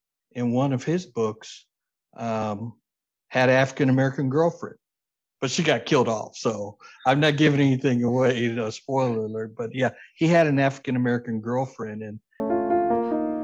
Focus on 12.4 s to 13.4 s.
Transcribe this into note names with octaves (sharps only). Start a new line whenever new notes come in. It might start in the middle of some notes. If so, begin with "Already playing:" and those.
Already playing: A3 C#4
F4
F4
A#3
D#4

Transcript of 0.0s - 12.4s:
in one of his books, um, had African American girlfriend, but she got killed off. So I'm not giving anything away, you know, spoiler alert, but yeah, he had an African American girlfriend in,